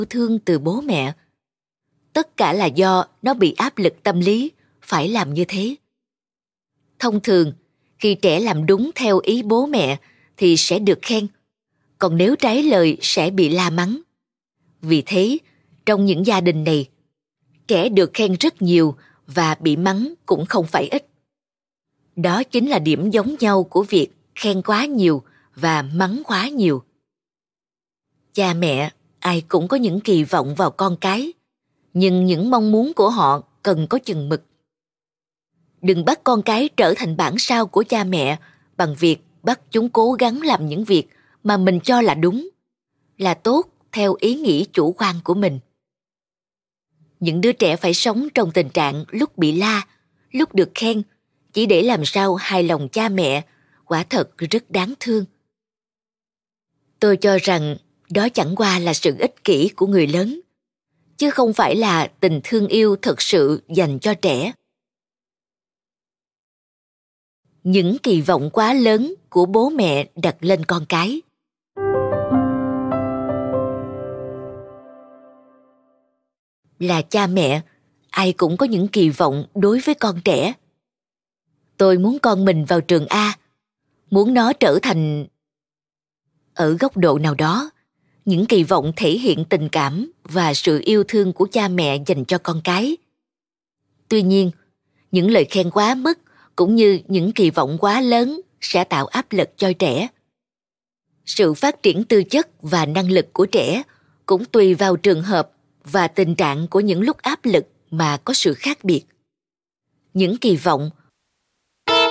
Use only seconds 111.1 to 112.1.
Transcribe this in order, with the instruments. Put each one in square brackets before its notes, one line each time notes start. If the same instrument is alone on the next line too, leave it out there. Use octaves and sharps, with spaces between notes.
[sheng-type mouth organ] E4 A#4 [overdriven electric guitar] A4